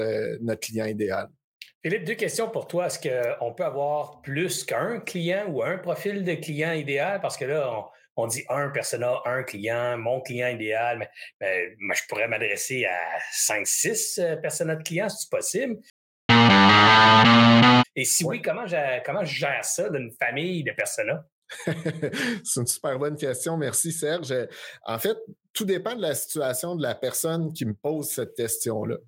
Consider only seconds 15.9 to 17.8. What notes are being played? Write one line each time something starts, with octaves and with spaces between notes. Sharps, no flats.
A#2
G2
G#2
A2
A#2
B2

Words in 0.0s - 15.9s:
euh, notre client idéal. Philippe, deux questions pour toi. Est-ce qu'on peut avoir plus qu'un client ou un profil de client idéal? Parce que là, on, on dit un persona, un client, mon client idéal, mais, mais, je pourrais m'adresser à 5, 6 euh, personas de clients, si c'est possible.